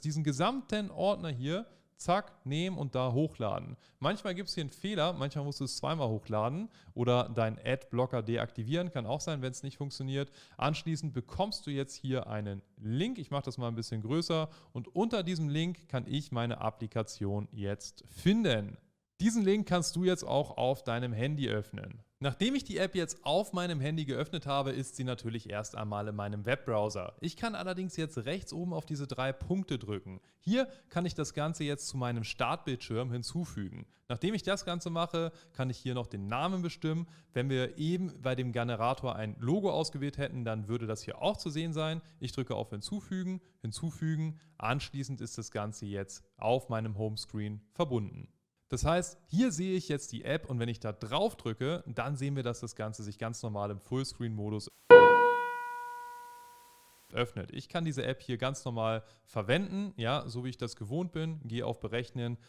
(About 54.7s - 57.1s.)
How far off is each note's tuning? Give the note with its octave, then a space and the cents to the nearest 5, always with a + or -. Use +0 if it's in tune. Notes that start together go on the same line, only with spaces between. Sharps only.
B4 -40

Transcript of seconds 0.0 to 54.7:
diesen gesamten Ordner hier zack, nehmen und da hochladen. Manchmal gibt es hier einen Fehler, manchmal musst du es zweimal hochladen oder deinen Adblocker deaktivieren, kann auch sein, wenn es nicht funktioniert. Anschließend bekommst du jetzt hier einen Link, ich mache das mal ein bisschen größer und unter diesem Link kann ich meine Applikation jetzt finden. Diesen Link kannst du jetzt auch auf deinem Handy öffnen. Nachdem ich die App jetzt auf meinem Handy geöffnet habe, ist sie natürlich erst einmal in meinem Webbrowser. Ich kann allerdings jetzt rechts oben auf diese drei Punkte drücken. Hier kann ich das Ganze jetzt zu meinem Startbildschirm hinzufügen. Nachdem ich das Ganze mache, kann ich hier noch den Namen bestimmen. Wenn wir eben bei dem Generator ein Logo ausgewählt hätten, dann würde das hier auch zu sehen sein. Ich drücke auf Hinzufügen, Hinzufügen. Anschließend ist das Ganze jetzt auf meinem Homescreen verbunden. Das heißt, hier sehe ich jetzt die App und wenn ich da drauf drücke, dann sehen wir, dass das Ganze sich ganz normal im Fullscreen-Modus